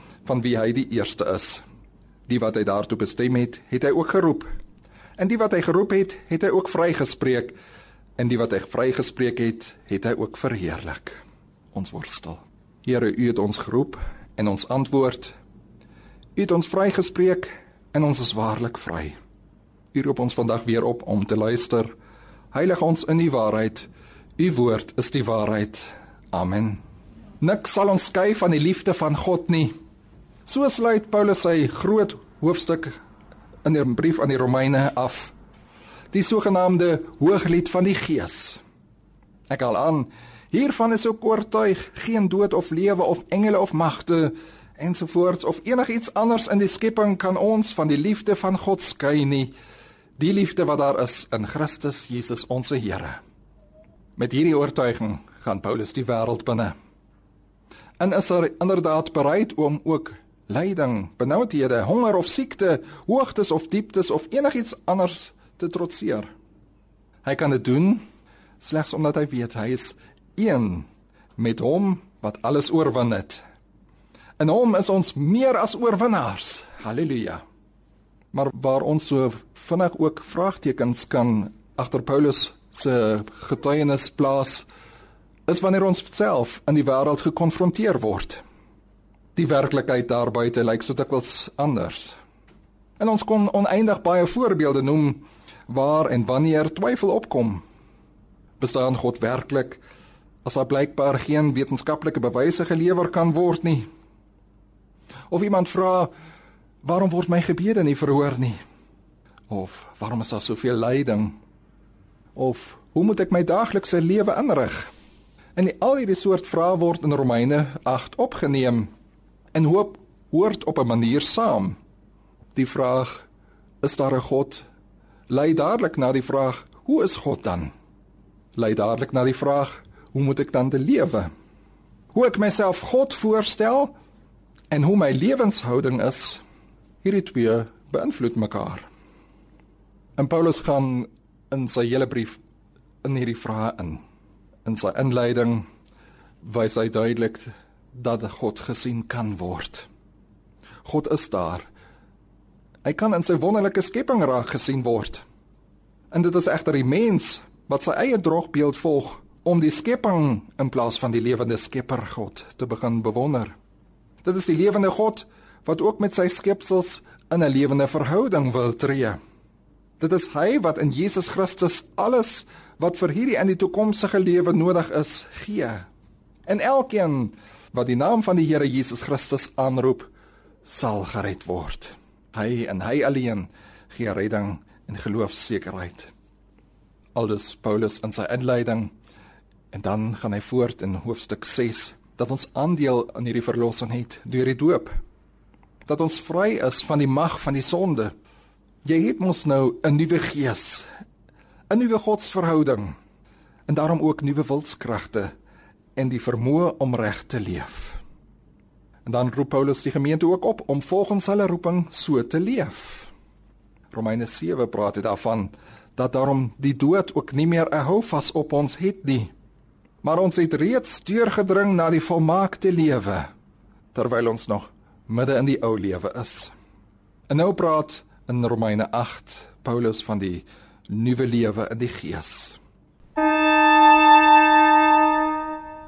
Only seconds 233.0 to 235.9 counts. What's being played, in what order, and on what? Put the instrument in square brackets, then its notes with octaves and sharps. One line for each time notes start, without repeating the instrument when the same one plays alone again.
[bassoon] D#4 [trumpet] A5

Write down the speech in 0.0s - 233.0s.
van wie hy die eerste is. Die wat hy daartoe bestem het, het hy ook geroep. En die wat hy geroep het, het hy ook vrygespreek en die wat hy vrygespreek het, het hy ook verheerlik. Ons worstel. Here, U het ons geroep en ons antwoord. U het ons vrygespreek en ons is waarlik vry. U roep ons vandag weer op om te luister. Heilig ons in die waarheid. U woord is die waarheid. Amen. Nik sal ons skei van die liefde van God nie. So sluit Paulus sy groot hoofstuk in 'n brief aan die Romeine af die sogenaamde hooglied van die gees. Ek al aan, hiervan is ook oortuig geen dood of lewe of engele of magte ensovoorts of enigiets anders in die skepping kan ons van die liefde van God skei nie. Die liefde wat daar is in Christus Jesus ons Here. Met hierdie oortuiging gaan Paulus die wêreld binne. En is er inderdaad bereid om ook lyding, benoudhede, honger of siekte, hoogtes of dieptes of enigiets anders te trotseer. Hy kan dit doen slegs omdat hy weet hy is een met hom wat alles oorwin het. In hom is ons meer as oorwinnaars. Halleluja. Maar waar ons so vinnig ook vraagtekens kan agter Paulus se getuienis plaas is wanneer ons self in die wêreld gekonfronteer word. Die werklikheid daar buite lyk so dikwels anders. En ons kon oneindig baie voorbeelde noem waar en wanneer twyfel opkom. Bestaan God werklik as daar blykbaar geen wetenskaplike bewyse gelewer kan word nie? Of iemand vra waarom word my gebede nie verhoor nie? Of waarom is daar soveel lyding? Of hoe moet ek my daaglikse lewe inrig? En al hierdie soort vrae word in Romeine 8 opgeneem en hoop hoort op 'n manier saam. Die vraag: Is daar 'n God lei dadelik na die vraag: Hoe is God dan? Lei dadelik na die vraag: Hoe moet ek dan lewe? Hoe ek myself God voorstel en hoe my lewenshouding is, hierdie twee beïnvloed mekaar. En Paulus gaan in sy hele brief in hierdie vrae in. In sy inleiding wys hy duidelik dat God gesien kan word. God is daar Hy kan in sy wonderlike skepping raak gesien word. En dit is egter die mens wat sy eie droogbeeld volg om die skepping in plaas van die lewende Skepper God te begin bewonder. Dit is die lewende God wat ook met sy skepsels in 'n lewende verhouding wil tree. Dit is hy wat in Jesus Christus alles wat vir hierdie en die toekomstige lewe nodig is, gee. En elkeen wat die naam van die Here Jesus Christus aanroep, sal gered word. Hy en hy alleen gee redding en geloofsekerheid. Aldus Paulus in sy inleiding en dan gaan hy voort in hoofstuk 6 dat ons aandeel aan hierdie verlossing het deur die doop. Dat ons vry is van die mag van die sonde. Jy het mos nou 'n nuwe gees, 'n nuwe godsverhouding en daarom ook nuwe wilskragte en die vermoë om reg te leef. Dan roep Paulus die gemeente ook op om volgens hulle roeping so te leef. Romeine 7 praat dit daarvan dat daarom die dood ook nie meer 'n houvas op ons het nie. Maar ons het reeds deurgedring na die volmaakte lewe terwyl ons nog midde in die ou lewe is. En nou praat in Romeine 8 Paulus van die nuwe lewe in die gees.